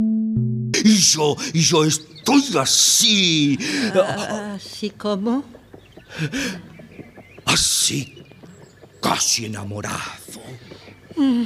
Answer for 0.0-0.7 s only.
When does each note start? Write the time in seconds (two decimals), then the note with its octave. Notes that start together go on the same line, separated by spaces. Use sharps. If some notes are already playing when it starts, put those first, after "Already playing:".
Already playing: A3
0.36 B2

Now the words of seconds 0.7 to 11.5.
Y yo, y yo estoy así, Así como. así, casi enamorado.